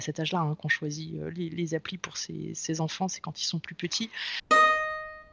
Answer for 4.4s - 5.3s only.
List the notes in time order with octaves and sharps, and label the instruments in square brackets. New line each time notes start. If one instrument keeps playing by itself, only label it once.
[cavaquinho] D#5